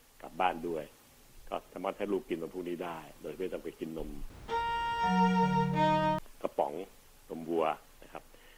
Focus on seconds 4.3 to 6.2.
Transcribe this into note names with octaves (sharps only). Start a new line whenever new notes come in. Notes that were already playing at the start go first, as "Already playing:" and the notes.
A#4
F#3
D3
D#4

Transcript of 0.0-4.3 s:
กลับบ้านด้วยก็สามารถให้ลูกกินวันพรุ่งนี้ได้ โดยไม่ต้องไปกินนม